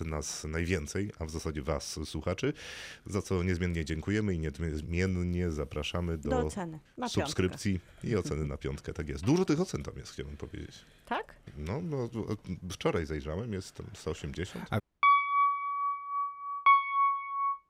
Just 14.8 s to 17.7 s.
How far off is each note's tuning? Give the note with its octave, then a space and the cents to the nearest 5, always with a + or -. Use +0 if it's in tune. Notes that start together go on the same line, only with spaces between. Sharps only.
C#6 +40
C#6 +5